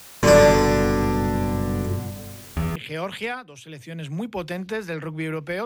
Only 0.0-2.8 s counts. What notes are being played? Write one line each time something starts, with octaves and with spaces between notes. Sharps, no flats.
F#1 G2 B2 D3 D4
E2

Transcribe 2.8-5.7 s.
y Georgia, dos selecciones muy potentes del rugby europeo.